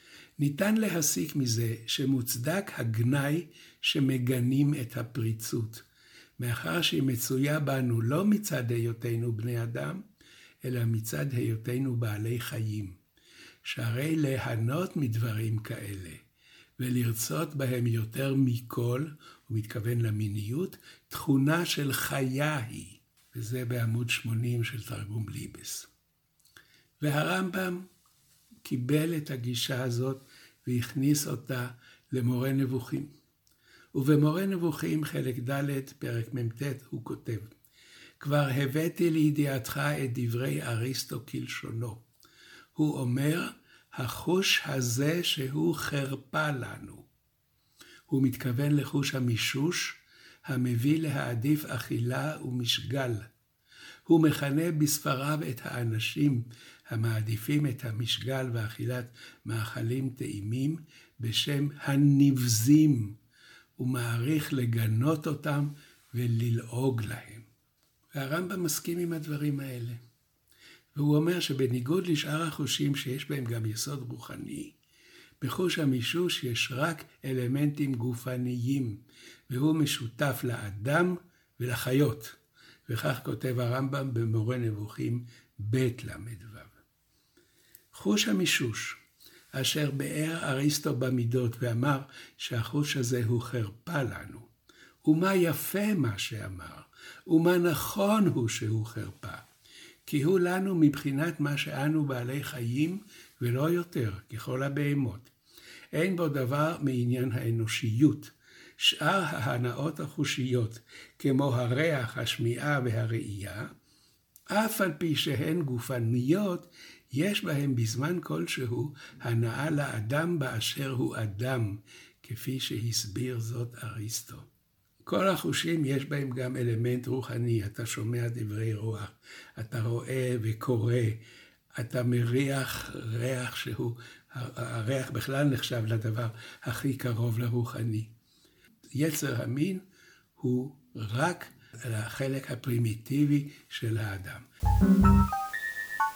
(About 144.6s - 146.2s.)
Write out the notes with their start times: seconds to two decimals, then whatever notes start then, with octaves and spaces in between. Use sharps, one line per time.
144.63 A#1 F#2 G#5 A5
144.81 F#3 G3 C4
145.01 B1 F2 C3 G3 A#5 E6
145.28 G5 D#6
145.53 A6 A#6
146.00 A5 C#6 F#6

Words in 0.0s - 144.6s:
ניתן להסיק מזה שמוצדק הגנאי שמגנים את הפריצות, מאחר שהיא מצויה בנו לא מצד היותנו בני אדם, אלא מצד היותנו בעלי חיים. שהרי ליהנות מדברים כאלה, ולרצות בהם יותר מכל, הוא מתכוון למיניות, תכונה של חיה היא, וזה בעמוד 80 של תרגום ליבס. והרמב"ם קיבל את הגישה הזאת והכניס אותה למורה נבוכים. ובמורה נבוכים, חלק ד', פרק מ"ט, הוא כותב, כבר הבאתי לידיעתך את דברי אריסטו כלשונו. הוא אומר, החוש הזה שהוא חרפה לנו. הוא מתכוון לחוש המישוש, המביא להעדיף אכילה ומשגל. הוא מכנה בספריו את האנשים המעדיפים את המשגל ואכילת מאכלים טעימים בשם הנבזים, ומעריך לגנות אותם וללעוג להם. והרמב"ם מסכים עם הדברים האלה. והוא אומר שבניגוד לשאר החושים שיש בהם גם יסוד רוחני, בחוש המישוש יש רק אלמנטים גופניים, והוא משותף לאדם ולחיות. וכך כותב הרמב"ם במורה נבוכים ב' ל"ו. חוש המישוש, אשר ביאר אריסטו במידות ואמר שהחוש הזה הוא חרפה לנו, ומה יפה מה שאמר, ומה נכון הוא שהוא חרפה. כי הוא לנו מבחינת מה שאנו בעלי חיים, ולא יותר, ככל הבהמות. אין בו דבר מעניין האנושיות. שאר ההנאות החושיות, כמו הריח, השמיעה והראייה, אף על פי שהן גופניות, יש בהם בזמן כלשהו הנאה לאדם באשר הוא אדם, כפי שהסביר זאת אריסטו. כל החושים יש בהם גם אלמנט רוחני, אתה שומע דברי רוח, אתה רואה וקורא, אתה מריח ריח שהוא, הריח בכלל נחשב לדבר הכי קרוב לרוחני. יצר המין הוא רק החלק הפרימיטיבי של האדם.